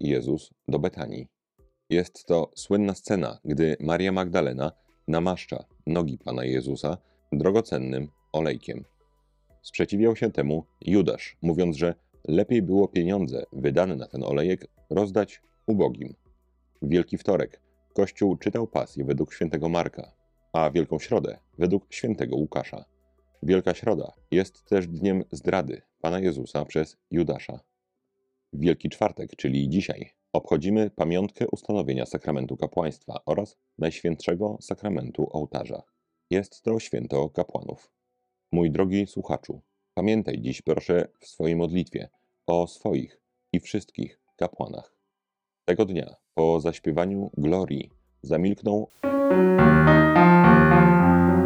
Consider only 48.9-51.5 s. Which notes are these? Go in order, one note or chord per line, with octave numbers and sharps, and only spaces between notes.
C#4
F#3
D#2
D#4
F3
D#2
F3
F2
F#3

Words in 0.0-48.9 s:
Jezus do Betanii. Jest to słynna scena, gdy Maria Magdalena namaszcza nogi Pana Jezusa drogocennym olejkiem. Sprzeciwiał się temu Judasz, mówiąc, że lepiej było pieniądze wydane na ten olejek rozdać ubogim. W Wielki Wtorek Kościół czytał pasję według świętego Marka, a Wielką Środę według świętego Łukasza. Wielka Środa jest też dniem zdrady Pana Jezusa przez Judasza. Wielki Czwartek, czyli dzisiaj, obchodzimy pamiątkę ustanowienia sakramentu kapłaństwa oraz Najświętszego sakramentu ołtarza. Jest to święto kapłanów. Mój drogi słuchaczu, pamiętaj dziś proszę w swojej modlitwie o swoich i wszystkich kapłanach. Tego dnia, po zaśpiewaniu Glorii, zamilkną